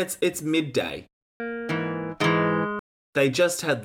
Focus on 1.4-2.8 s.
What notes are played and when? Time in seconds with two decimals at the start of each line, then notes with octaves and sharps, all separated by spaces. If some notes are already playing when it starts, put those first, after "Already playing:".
Already playing: A#3
1.69 G#2 E3
2.20 G#2 E3 G#3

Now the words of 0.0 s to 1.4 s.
it's, it's midday.